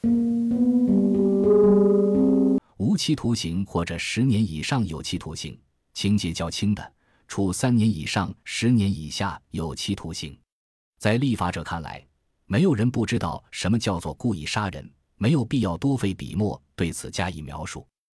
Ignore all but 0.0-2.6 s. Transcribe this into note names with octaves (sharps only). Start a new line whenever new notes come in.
A#3
B3
G3
G4
G#4
G3
C4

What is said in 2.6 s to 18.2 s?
无期徒刑或者十年以上有期徒刑；情节较轻的，处三年以上十年以下有期徒刑。在立法者看来，没有人不知道什么叫做故意杀人，没有必要多费笔墨对此加以描述。